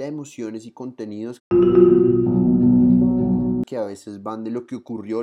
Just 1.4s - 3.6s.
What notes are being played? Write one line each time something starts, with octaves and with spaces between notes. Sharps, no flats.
B1 F4
F#4
F#3
F4
B2
B1
B1
B2
B1
B1
F#3
B1
F#3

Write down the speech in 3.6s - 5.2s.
que a veces van de lo que ocurrió